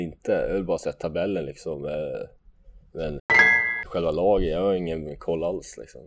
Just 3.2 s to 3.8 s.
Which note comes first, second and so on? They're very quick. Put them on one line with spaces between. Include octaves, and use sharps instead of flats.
B6 C7 G#6